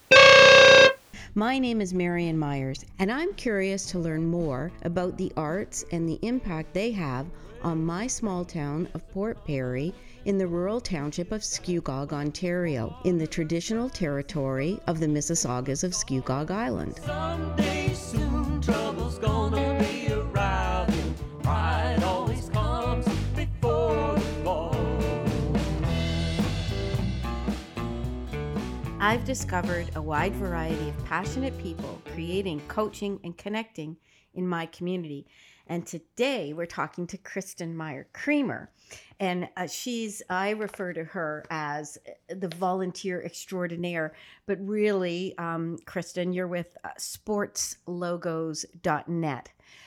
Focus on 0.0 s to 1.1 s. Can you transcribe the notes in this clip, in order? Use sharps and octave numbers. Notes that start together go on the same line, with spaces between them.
C5 C#5